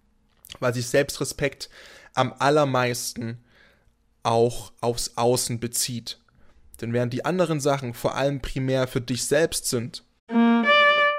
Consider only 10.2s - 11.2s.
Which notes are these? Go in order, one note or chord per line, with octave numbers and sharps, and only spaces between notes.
A#3
D5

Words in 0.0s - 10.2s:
Weil sich Selbstrespekt am allermeisten auch aufs Außen bezieht. Denn während die anderen Sachen vor allem primär für dich selbst sind,